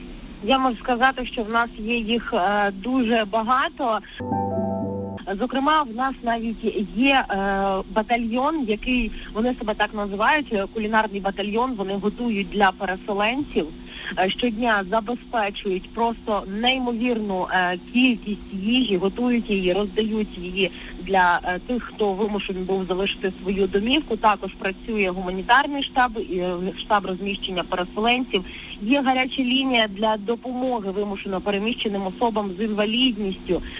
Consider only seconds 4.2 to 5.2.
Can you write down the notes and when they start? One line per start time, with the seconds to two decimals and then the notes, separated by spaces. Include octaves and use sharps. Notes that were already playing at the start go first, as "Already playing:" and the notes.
Already playing: G2 G3 B3 A5
4.31 G2 G5
4.51 E5
4.57 G3
4.63 G5
4.69 E5
4.82 G2
4.89 B4